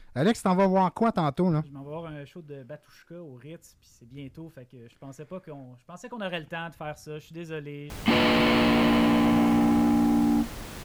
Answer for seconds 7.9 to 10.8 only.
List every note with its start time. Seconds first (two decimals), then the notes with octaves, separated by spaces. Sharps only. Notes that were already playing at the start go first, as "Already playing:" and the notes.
8.08 A#3 D4 F4 B4 D#5